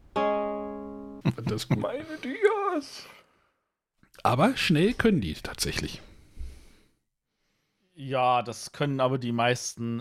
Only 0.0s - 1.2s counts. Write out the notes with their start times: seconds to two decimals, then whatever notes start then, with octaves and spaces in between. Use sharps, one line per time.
0.16 G#3 C#4 G#4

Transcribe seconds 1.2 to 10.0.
Das. Meine Dias. Aber schnell können die tatsächlich. Ja, das können aber die meisten.